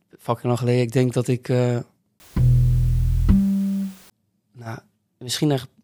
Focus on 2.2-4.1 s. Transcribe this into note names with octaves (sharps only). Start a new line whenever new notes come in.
E1
G3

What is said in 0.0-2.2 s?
fucking lang geleden. Ik denk dat ik, eh,